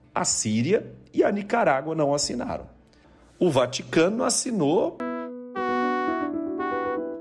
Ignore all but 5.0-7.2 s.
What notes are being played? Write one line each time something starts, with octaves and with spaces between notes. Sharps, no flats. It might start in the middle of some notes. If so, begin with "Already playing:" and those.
Already playing: B3 E4
B3 F#4
B3
D4
E4
D4
E4
F#4
F#4 G4
B4
B4
E4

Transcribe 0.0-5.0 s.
a Síria e a Nicarágua não assinaram. O Vaticano assinou